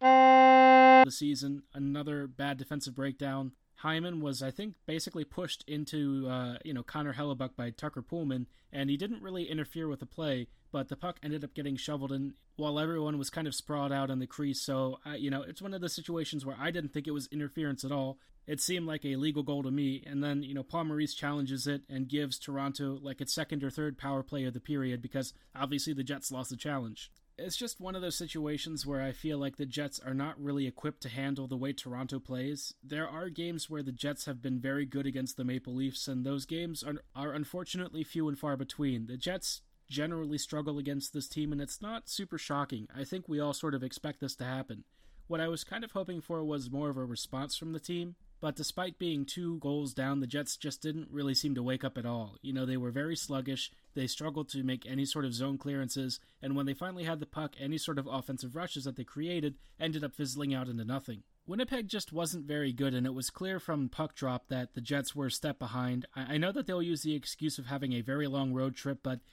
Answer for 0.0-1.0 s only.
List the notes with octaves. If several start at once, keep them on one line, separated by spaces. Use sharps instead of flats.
C4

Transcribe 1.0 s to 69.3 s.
the season, another bad defensive breakdown. Hyman was, I think, basically pushed into, uh, you know, Connor Hellebuyck by Tucker Poolman, and he didn't really interfere with the play, but the puck ended up getting shoveled in while everyone was kind of sprawled out on the crease. So, you know, it's one of the situations where I didn't think it was interference at all. It seemed like a legal goal to me, and then, you know, Paul Maurice challenges it and gives Toronto like its second or third power play of the period because obviously the Jets lost the challenge. It's just one of those situations where I feel like the Jets are not really equipped to handle the way Toronto plays. There are games where the Jets have been very good against the Maple Leafs, and those games are, are unfortunately few and far between. The Jets generally struggle against this team, and it's not super shocking. I think we all sort of expect this to happen. What I was kind of hoping for was more of a response from the team, but despite being two goals down, the Jets just didn't really seem to wake up at all. You know, they were very sluggish, they struggled to make any sort of zone clearances, and when they finally had the puck, any sort of offensive rushes that they created ended up fizzling out into nothing. Winnipeg just wasn't very good, and it was clear from puck drop that the Jets were a step behind. I know that they'll use the excuse of having a very long road trip, but